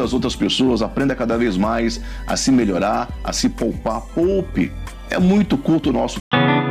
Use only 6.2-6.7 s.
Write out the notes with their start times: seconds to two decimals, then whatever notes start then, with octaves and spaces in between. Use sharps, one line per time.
6.33 C#3 E3 B3 C#4
6.48 D4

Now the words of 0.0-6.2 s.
das outras pessoas, aprenda cada vez mais a se melhorar, a se poupar. Poupe. É muito curto o nosso